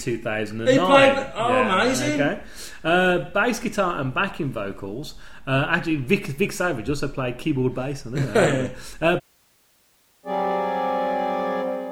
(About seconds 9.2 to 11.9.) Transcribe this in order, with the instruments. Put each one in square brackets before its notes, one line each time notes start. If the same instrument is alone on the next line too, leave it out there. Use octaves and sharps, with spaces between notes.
[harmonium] F#3 G3 C4 G#4 D5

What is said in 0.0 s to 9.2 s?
2009. He played- oh, amazing. Okay. Uh, bass guitar and backing vocals. Uh, actually, Vic, Vic Savage also played keyboard bass it. uh,